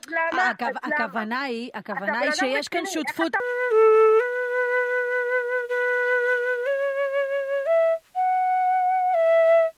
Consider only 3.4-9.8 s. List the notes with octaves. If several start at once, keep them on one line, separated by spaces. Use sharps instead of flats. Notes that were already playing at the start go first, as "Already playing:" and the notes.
Already playing: B4
A4
B4
B4
C#5
E5
F#5
E5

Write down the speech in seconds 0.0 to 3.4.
למה? למה? הכוונה היא, הכוונה היא שיש כאן שותפות,